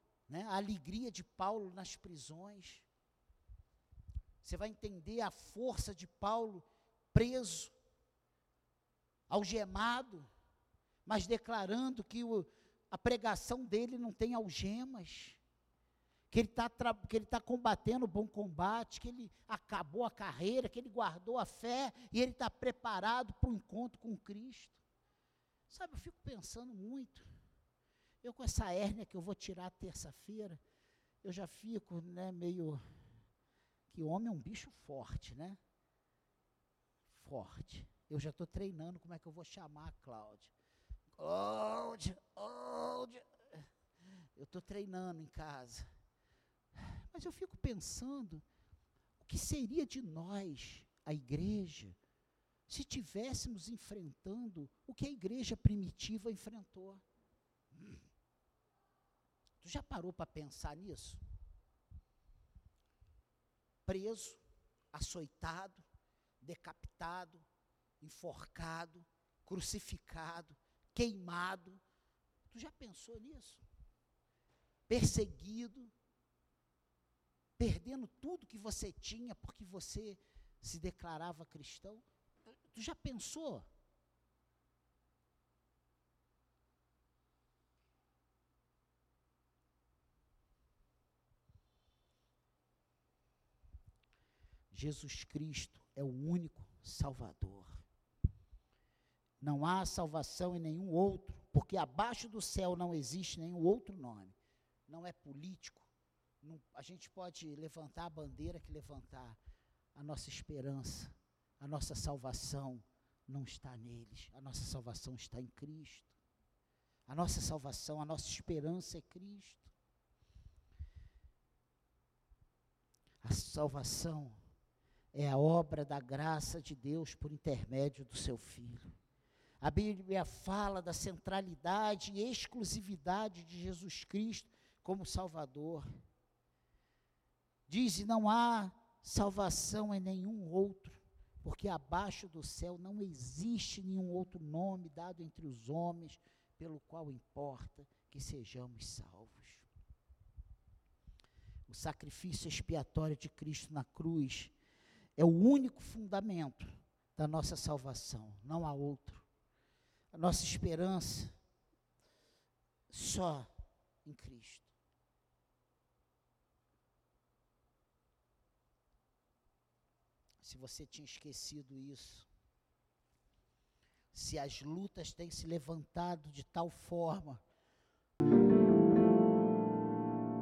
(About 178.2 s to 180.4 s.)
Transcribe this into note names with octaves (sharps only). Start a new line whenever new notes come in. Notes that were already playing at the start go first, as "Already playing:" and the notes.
Already playing: A#2 D3
G3 A#3
F3 A3
E3 G3
G3
F3 A3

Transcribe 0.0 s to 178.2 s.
né, a alegria de Paulo nas prisões. Você vai entender a força de Paulo preso, algemado, mas declarando que o, a pregação dele não tem algemas, que ele está tá combatendo o bom combate, que ele acabou a carreira, que ele guardou a fé e ele está preparado para o encontro com Cristo. Sabe, eu fico pensando muito. Eu com essa hérnia que eu vou tirar terça-feira, eu já fico, né, meio que homem é um bicho forte, né? Forte. Eu já estou treinando como é que eu vou chamar a Cláudia. Cláudia, Cláudia. Eu estou treinando em casa. Mas eu fico pensando, o que seria de nós, a igreja, se tivéssemos enfrentando o que a igreja primitiva enfrentou? Tu já parou para pensar nisso? Preso, açoitado, decapitado, enforcado, crucificado, queimado. Tu já pensou nisso? Perseguido, perdendo tudo que você tinha porque você se declarava cristão. Tu já pensou? Jesus Cristo é o único Salvador. Não há salvação em nenhum outro, porque abaixo do céu não existe nenhum outro nome. Não é político, não, a gente pode levantar a bandeira que levantar, a nossa esperança, a nossa salvação não está neles, a nossa salvação está em Cristo. A nossa salvação, a nossa esperança é Cristo. A salvação é a obra da graça de Deus por intermédio do seu Filho. A Bíblia fala da centralidade e exclusividade de Jesus Cristo como Salvador. Diz: não há salvação em nenhum outro, porque abaixo do céu não existe nenhum outro nome dado entre os homens pelo qual importa que sejamos salvos. O sacrifício expiatório de Cristo na cruz é o único fundamento da nossa salvação, não há outro. A nossa esperança só em Cristo. Se você tinha esquecido isso, se as lutas têm se levantado de tal forma